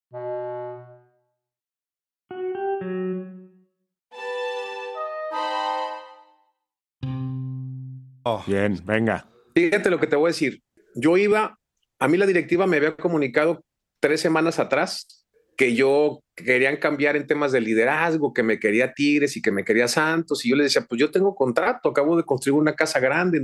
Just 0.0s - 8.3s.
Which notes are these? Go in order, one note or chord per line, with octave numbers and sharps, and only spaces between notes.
B2
F#4
G4
F#3
G4 B4 A5
D#5
D#4 C5 G5 A5 B5
C3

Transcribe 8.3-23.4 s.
Bien, venga. Fíjate lo que te voy a decir. Yo iba a mí la directiva me había comunicado tres semanas atrás que yo querían cambiar en temas de liderazgo, que me quería Tigres y que me quería Santos. Y yo les decía, pues yo tengo contrato, acabo de construir una casa grande en